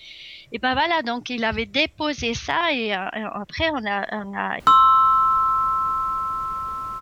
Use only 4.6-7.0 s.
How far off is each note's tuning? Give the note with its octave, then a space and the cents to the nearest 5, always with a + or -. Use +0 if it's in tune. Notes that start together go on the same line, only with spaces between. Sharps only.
C6 +10 E6 +0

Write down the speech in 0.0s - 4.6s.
Et ben voilà, donc il avait déposé ça et euh, après on a, on a